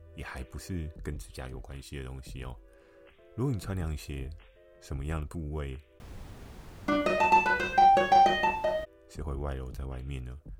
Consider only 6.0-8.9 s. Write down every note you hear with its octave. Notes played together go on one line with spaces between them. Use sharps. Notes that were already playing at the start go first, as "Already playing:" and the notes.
D4
D#5
A5
A5
B4
C5
G5
C#5
G5
D#5
A5
D#5